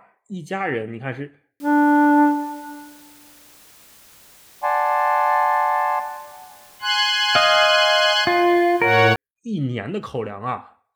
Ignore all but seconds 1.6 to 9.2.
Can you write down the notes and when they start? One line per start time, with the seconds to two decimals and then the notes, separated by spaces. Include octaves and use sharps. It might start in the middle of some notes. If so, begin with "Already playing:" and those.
1.62 D4
4.63 D5 F#5 G#5 A5 C6
6.82 G#5 C6 F#6
7.35 D#5 F5
8.27 F4
8.82 A2 A#4 C#5 F#5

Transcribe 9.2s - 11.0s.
一年的口粮啊，